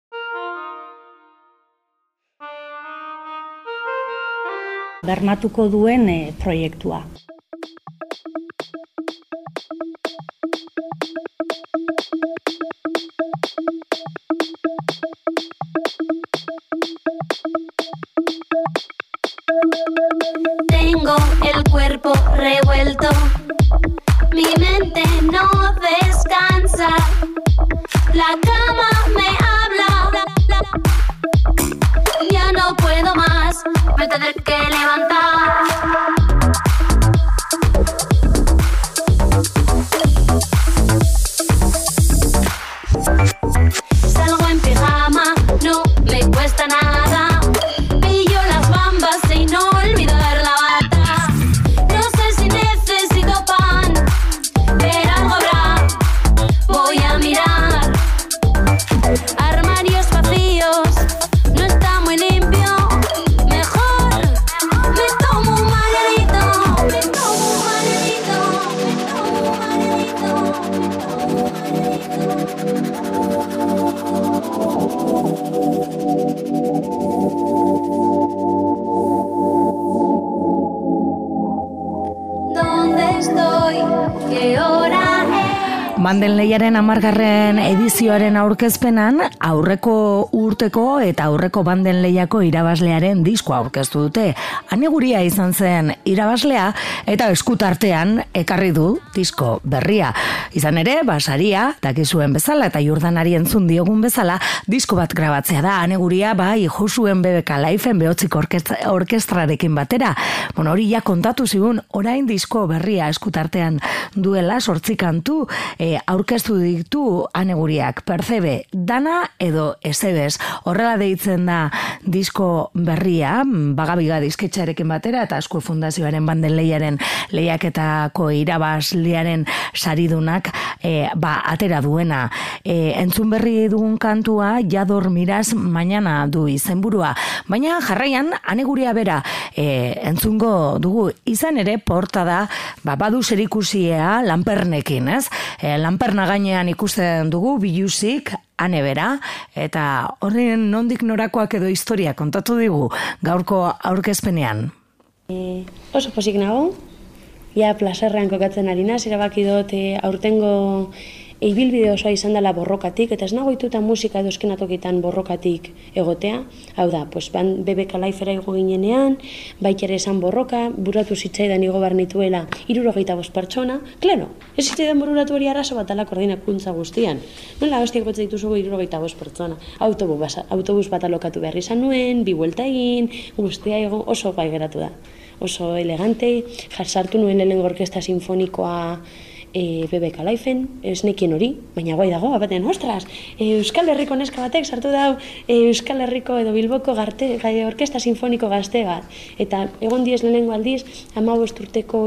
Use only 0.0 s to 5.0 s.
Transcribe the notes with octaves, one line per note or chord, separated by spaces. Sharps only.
A#4
F4
D#4
D4
D#4
D#4
A#4
C5
A#4
F4
G4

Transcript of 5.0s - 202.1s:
bermatuko duen e, proiektua. Tengo el cuerpo revuelto mente no descansa. La cama me habla. Ya no puedo más. Me tendré que levantar. estoy? ¿Qué hora? Banden leiaren amargarren edizioaren aurkezpenan, aurreko urteko eta aurreko banden leiako irabazlearen diskoa aurkeztu dute. Aneguria izan zen irabazlea eta eskutartean ekarri du disko berria. Izan ere, basaria, dakizuen bezala eta jordanari entzun diogun bezala, disko bat grabatzea da. Aneguria, bai, josuen bebeka laifen behotzik orkestrarekin batera. Bueno, hori ja kontatu zigun, orain disko berria eskutartean duela, sortzi kantu, aurkeztu ditu aneguriak, percebe, dana edo ezebez. Horrela deitzen da disko berria, bagabiga disketxarekin batera, eta asko fundazioaren banden lehiaren lehiaketako irabazliaren saridunak e, ba, atera duena. E, entzun berri dugun kantua, jador miraz mañana du izenburua. Baina jarraian, aneguria bera, e, entzungo dugu izan ere porta da, ba, badu serikusia lanpernekin, ez? E, lanperna gainean ikusten dugu biluzik ane bera eta horren nondik norakoak edo historia kontatu digu gaurko aurkezpenean. E, oso posik nago, ja plazerrean kokatzen harina, zerabaki dut e, aurtengo Ibilbide osoa izan dela borrokatik, eta ez nagoituta musika edo eskenatokitan borrokatik egotea. Hau da, pues, ban, bebeka laifera ego ginenean, baikere esan borroka, buratu zitzaidan igo barnituela irurogeita bost pertsona. Klaro, ez zitzaidan bururatu hori arraso bat ala koordinakuntza guztian. Nola, hostiak batzak dituzu irurogeita bost pertsona. Autobus, autobus bat alokatu behar izan nuen, bi buelta egin, guztia ego oso gai geratu da. Oso elegante, jarsartu nuen lehen orkesta sinfonikoa e, bebe kalaifen, ez nekien hori, baina guai dago, abaten, ostras, e, Euskal Herriko neska batek sartu dau e, Euskal Herriko edo Bilboko garte, gai, orkesta sinfoniko gazte bat. Eta egon diez lehenengo aldiz, ama urteko